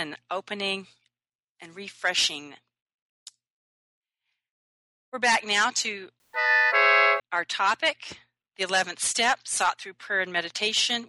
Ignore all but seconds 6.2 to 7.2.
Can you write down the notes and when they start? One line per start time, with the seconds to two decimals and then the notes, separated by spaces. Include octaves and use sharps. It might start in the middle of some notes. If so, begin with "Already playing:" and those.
6.36 B4 D#5 A5
6.72 G#4 C5 C#5 E5